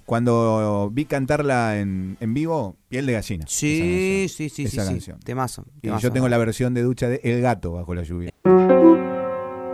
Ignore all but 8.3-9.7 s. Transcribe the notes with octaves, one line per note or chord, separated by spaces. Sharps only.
F#3 F#4
C4
E4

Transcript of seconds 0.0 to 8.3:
Cuando vi cantarla en, en vivo, piel de gallina. Sí, esa canción. sí, sí, sí, Esa sí. canción. Temazo. Y temazo. yo tengo la versión de ducha de El Gato Bajo la Lluvia.